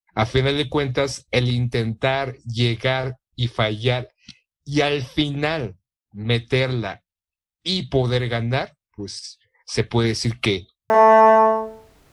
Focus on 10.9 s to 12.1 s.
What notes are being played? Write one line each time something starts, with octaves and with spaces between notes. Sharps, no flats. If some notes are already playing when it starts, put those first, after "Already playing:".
Already playing: A3